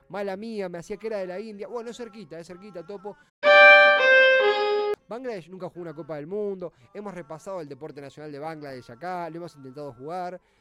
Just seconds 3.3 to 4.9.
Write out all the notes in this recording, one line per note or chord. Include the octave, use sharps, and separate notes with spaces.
D5 G5
C5
G#4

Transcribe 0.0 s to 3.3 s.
Mala mía, me hacía que era de la India. Bueno, es cerquita, es cerquita, Topo.